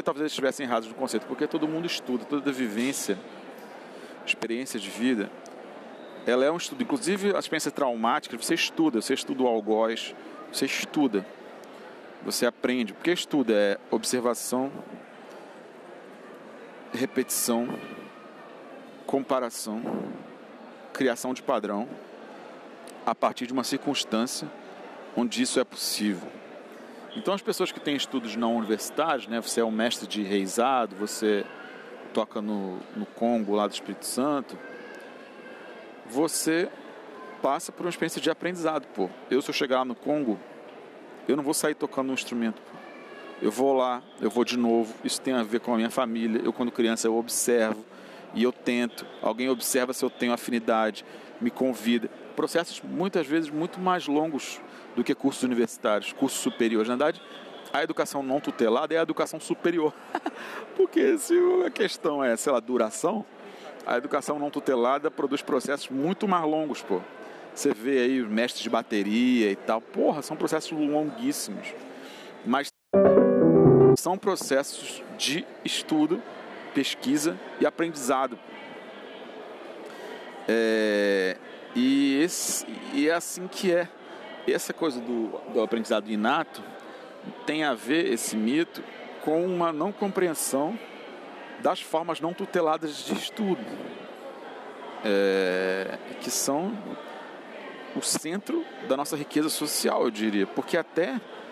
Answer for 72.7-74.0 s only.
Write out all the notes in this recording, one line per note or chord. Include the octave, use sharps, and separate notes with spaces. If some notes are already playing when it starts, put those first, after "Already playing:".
G3 D5
C#5
B3 B4
E3
G4
C#3 F#4
G4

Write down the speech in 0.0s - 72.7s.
talvez eles estivessem errados no conceito? Porque todo mundo estuda, toda vivência, experiência de vida, ela é um estudo. Inclusive, a experiência traumática, você estuda, você estuda o algoz, você estuda, você aprende. Porque estuda é observação, repetição, comparação criação de padrão a partir de uma circunstância onde isso é possível. Então, as pessoas que têm estudos não universitários, né, você é um mestre de reizado, você toca no, no Congo, lá do Espírito Santo, você passa por uma experiência de aprendizado. Pô. Eu, se eu chegar lá no Congo, eu não vou sair tocando um instrumento. Pô. Eu vou lá, eu vou de novo. Isso tem a ver com a minha família. Eu, quando criança, eu observo e eu tento. Alguém observa se eu tenho afinidade, me convida. Processos muitas vezes muito mais longos do que cursos universitários, cursos superiores. Na verdade, a educação não tutelada é a educação superior. Porque se a questão é, sei lá, duração, a educação não tutelada produz processos muito mais longos, pô. Você vê aí mestres de bateria e tal, porra, são processos longuíssimos. Mas